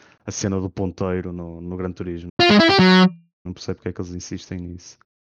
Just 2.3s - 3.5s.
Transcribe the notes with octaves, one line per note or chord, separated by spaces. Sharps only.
F4
G#3
E4
G4
F#3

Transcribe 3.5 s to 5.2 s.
Não percebo porque é que eles insistem nisso.